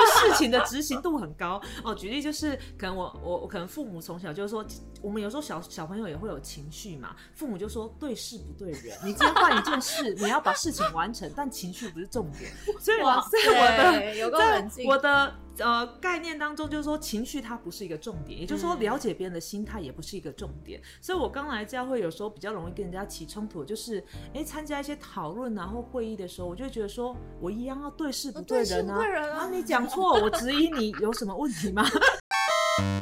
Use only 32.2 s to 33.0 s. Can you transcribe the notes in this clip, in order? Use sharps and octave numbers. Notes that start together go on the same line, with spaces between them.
G5 A5 C#6
D#5 E5 C6
G2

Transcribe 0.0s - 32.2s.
事情的执行度很高哦。举例就是，可能我我我可能父母从小就是说，我们有时候小小朋友也会有情绪嘛，父母就说对事不对人，你今天办一件事， 你要把事情完成，但情绪不是重点。所以我在我的在我的呃概念当中，就是说情绪它不是一个重点，也就是说了解别人的心态也不是一个重点。所以我刚来教会有时候比较容易跟人家起冲突，就是哎参加一些讨论然后会议的时候，我就觉得说。我一样要对事不对人啊！啊，你讲错，我质疑你有什么问题吗？